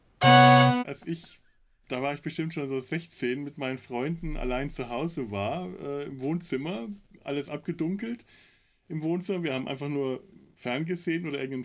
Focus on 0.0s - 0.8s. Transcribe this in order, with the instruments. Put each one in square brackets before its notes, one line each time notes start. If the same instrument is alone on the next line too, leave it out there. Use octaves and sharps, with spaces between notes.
[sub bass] C3 [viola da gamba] B3 [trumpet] C#5 [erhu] F#5